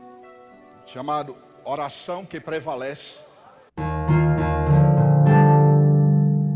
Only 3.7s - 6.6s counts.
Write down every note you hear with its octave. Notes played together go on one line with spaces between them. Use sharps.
D#2
D#3 A#3 F4
D#2
D3 F3
A#2
G3 D4 A4